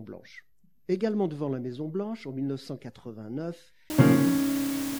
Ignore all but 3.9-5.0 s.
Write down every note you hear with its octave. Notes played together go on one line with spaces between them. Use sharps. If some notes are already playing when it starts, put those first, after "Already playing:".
Already playing: D#4
C#3 F3 A#3 C#4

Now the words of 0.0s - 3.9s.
Blanche. Également devant la Maison Blanche, en 1989,